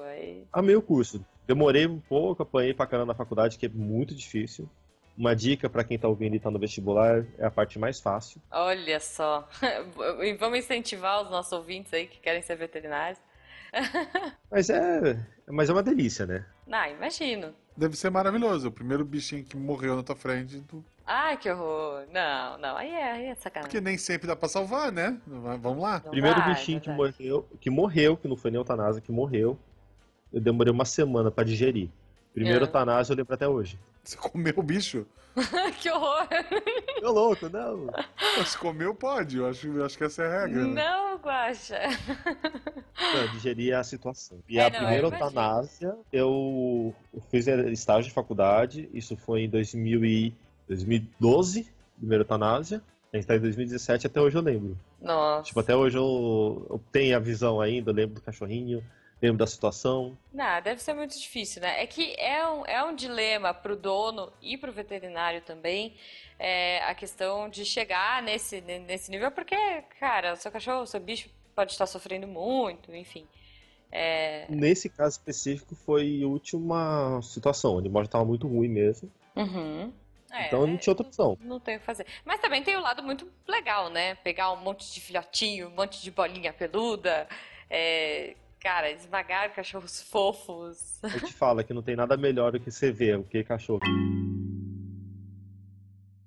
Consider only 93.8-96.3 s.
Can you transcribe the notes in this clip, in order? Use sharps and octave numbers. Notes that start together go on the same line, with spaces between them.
G2 F#3 G#3 C#4 F4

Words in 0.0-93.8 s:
Aí... Amei o curso. Demorei um pouco, apanhei pra caramba na faculdade, que é muito difícil. Uma dica para quem tá ouvindo e tá no vestibular é a parte mais fácil. Olha só. E vamos incentivar os nossos ouvintes aí que querem ser veterinários. Mas é, mas é uma delícia, né? Ah, imagino. Deve ser maravilhoso. O primeiro bichinho que morreu na tua frente. Tu... Ai, que horror. Não, não. Aí é, aí é sacanagem. Porque nem sempre dá pra salvar, né? Vamos lá. Não primeiro vai, bichinho não que morreu, que morreu, que não foi nem eutanásia, que morreu. Eu demorei uma semana pra digerir. Primeiro É. eutanásia eu lembro até hoje. Você comeu o bicho? que horror. Tô louco, não. Se comeu, pode. Eu acho, eu acho que essa é a regra. né? Não, Guaxa. Não, digerir a situação. E É, a não, primeira eu eutanásia, eu eu fiz estágio de faculdade, isso foi em 2000 e 2012, primeira eutanásia. A gente tá em 2017, até hoje eu lembro. Nossa. Tipo, até hoje eu, eu tenho a visão ainda, eu lembro do cachorrinho, lembro da situação. Não, deve ser muito difícil, né? É que é um, é um dilema pro dono e pro veterinário também é, a questão de chegar nesse, nesse nível, porque, cara, o seu cachorro, o seu bicho pode estar sofrendo muito, enfim. É, Nesse caso específico foi a última situação, o animal já tava muito ruim mesmo, uhum. É, então não tinha outra opção. Não tem o que fazer. Mas também tem o lado muito legal, né? Pegar um monte de filhotinho, um monte de bolinha peluda, é, cara, esmagar cachorros fofos. Eu te falo que não tem nada melhor do que você ver o que cachorro